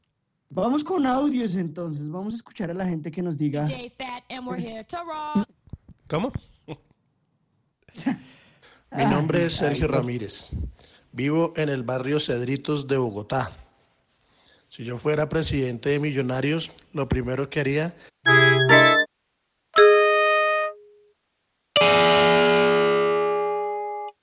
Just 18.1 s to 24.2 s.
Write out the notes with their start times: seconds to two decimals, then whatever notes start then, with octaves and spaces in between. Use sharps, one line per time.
18.26 C3 E4 G#4 G#6
18.69 G#3 D4 E4 A4 A#4 E5 A6
19.76 G#4 D#5 E6
21.77 G#4 D5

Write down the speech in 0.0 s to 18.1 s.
Vamos con audios entonces. Vamos a escuchar a la gente que nos diga. J Fat and we're here to rock. ¿Cómo? Mi nombre es Sergio pues. Ramírez. Vivo en el barrio Cedritos de Bogotá. Si yo fuera presidente de Millonarios, lo primero que haría